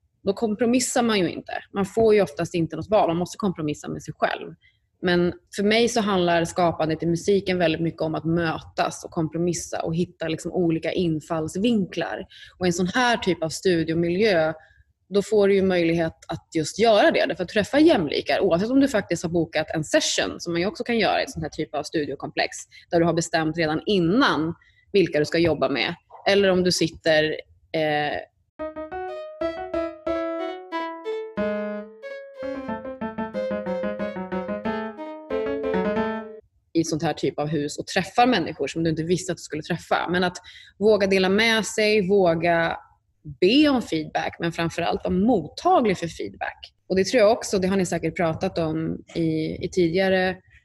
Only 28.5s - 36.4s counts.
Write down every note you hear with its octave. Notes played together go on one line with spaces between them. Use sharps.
D#4
D#4
F#4
D#5
E4 E5
F#4
E4 D#5
E4 C#5
F#4
E4
A4
G#3 A4
C#5
C5
C#4
C4
A3
C4
A3
A3
G#3 C5
G#3
F#3 C5
G#3
G#3 C#5
F#3
F#3 C5
G#3
A3 G#4
D#4
A3 C4
C#4
A3 C4
F#3
G#3
G#3 A3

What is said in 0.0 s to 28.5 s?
då kompromissar man ju inte. Man får ju oftast inte något val. Man måste kompromissa med sig själv. Men för mig så handlar skapandet i musiken väldigt mycket om att mötas och kompromissa och hitta liksom olika infallsvinklar. Och i en sån här typ av studiomiljö då får du ju möjlighet att just göra det, för att träffa jämlikar. Oavsett om du faktiskt har bokat en session, som man ju också kan göra i ett sånt här typ av studiokomplex, där du har bestämt redan innan vilka du ska jobba med. Eller om du sitter eh,